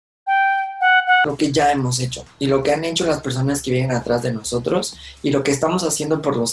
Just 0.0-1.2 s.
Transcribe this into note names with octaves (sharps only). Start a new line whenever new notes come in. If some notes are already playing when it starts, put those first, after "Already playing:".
G5
F#5
F#5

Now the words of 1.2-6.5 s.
lo que ya hemos hecho y lo que han hecho las personas que vienen atrás de nosotros y lo que estamos haciendo por los